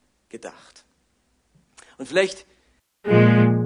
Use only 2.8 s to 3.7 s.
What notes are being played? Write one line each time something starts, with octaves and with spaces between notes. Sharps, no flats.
A#2 F3 G#3